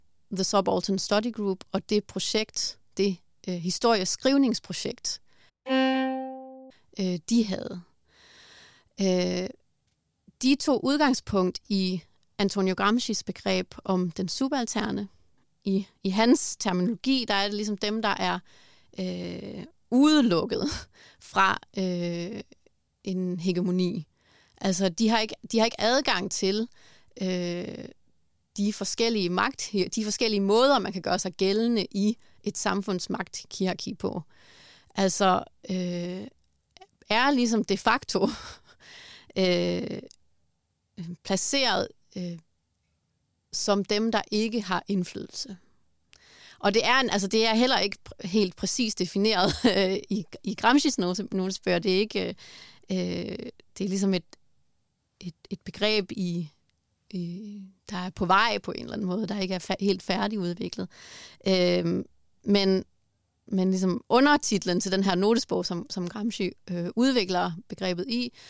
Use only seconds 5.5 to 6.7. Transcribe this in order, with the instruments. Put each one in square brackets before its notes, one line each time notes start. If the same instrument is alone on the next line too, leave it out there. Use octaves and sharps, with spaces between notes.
[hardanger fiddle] C4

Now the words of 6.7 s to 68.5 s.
øh, de havde. Øh, de tog udgangspunkt i Antonio Gramsci's begreb om den subalterne. I, I hans terminologi, der er det ligesom dem, der er øh, udelukket fra øh, en hegemoni. Altså, de har ikke, de har ikke adgang til øh, de forskellige magt, de forskellige måder, man kan gøre sig gældende i et samfundsmagthierarki på. Altså, øh, er ligesom de facto øh, placeret øh, som dem, der ikke har indflydelse. Og det er, en, altså det er heller ikke helt præcis defineret øh, i, i Gramsci's notesbøger. Det er ikke, øh, det er ligesom et, et, et begreb i, der er på vej på en eller anden måde, der ikke er fa- helt færdigudviklet. Øh, men, men ligesom undertitlen til den her notesbog, som, som Gramsci øh, udvikler begrebet i,